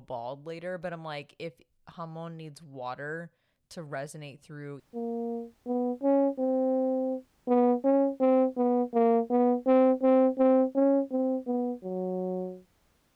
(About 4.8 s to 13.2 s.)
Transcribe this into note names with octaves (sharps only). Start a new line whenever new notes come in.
A#3
B3
C#4
C4
B3
C#4
C4
B3
A#3
B3
C4
C4
C4
C#4
C4
B3
F#3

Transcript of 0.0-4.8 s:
bald later. But I'm like, if Hamon needs water to resonate through